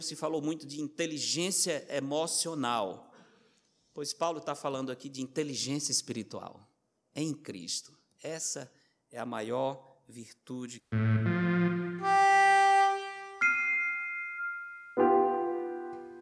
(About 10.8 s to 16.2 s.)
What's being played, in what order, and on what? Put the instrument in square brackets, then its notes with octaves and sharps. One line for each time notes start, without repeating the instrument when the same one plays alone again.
[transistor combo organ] A2
F3
[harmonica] G4
[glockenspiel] F6 C7 D#7
[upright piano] B3 F4 G4